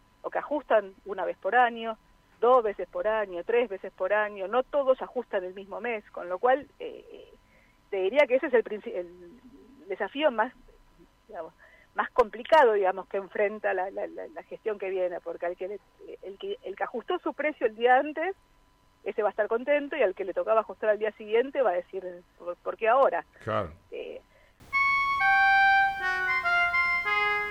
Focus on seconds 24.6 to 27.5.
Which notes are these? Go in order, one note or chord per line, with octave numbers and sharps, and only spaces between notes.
C#6
G5
F#4
C6
F5
C6
G#4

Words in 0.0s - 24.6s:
o que ajustan una vez por año, dos veces por año, tres veces por año, no todos ajustan el mismo mes, con lo cual eh, te diría que ese es el, el desafío más, digamos, más complicado, digamos, que enfrenta la, la, gestión que viene, porque el que, el, que, el que ajustó su precio el día antes, ese va a estar contento y al que le tocaba ajustar al día siguiente va a decir, ¿por, qué ahora? Claro. Eh,